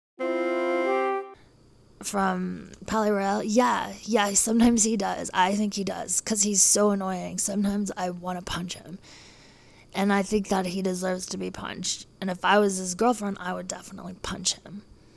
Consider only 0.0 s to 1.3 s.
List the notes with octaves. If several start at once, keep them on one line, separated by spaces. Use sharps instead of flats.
C4 E4 F4
G4